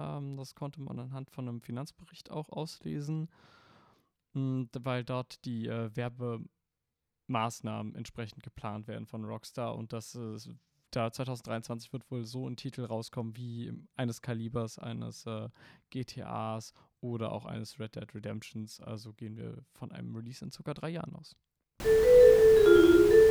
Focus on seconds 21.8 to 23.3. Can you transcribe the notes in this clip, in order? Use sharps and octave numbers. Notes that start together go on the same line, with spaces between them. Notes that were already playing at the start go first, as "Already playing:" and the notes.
A4
B4
A4
A4
G#4
F4
E4
F4
G#4
A4